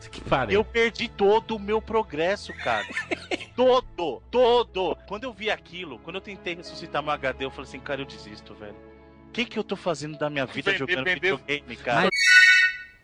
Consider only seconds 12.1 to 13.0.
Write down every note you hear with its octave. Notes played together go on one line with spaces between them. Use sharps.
F#6 A#6 B6 C#7 E7